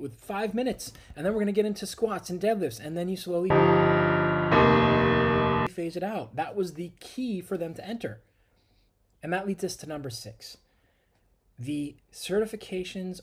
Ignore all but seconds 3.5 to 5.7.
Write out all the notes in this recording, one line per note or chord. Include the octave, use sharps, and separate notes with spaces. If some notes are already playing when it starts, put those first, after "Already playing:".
Already playing: G1 G2 F3 D#4 G4
F1 D#2 D#3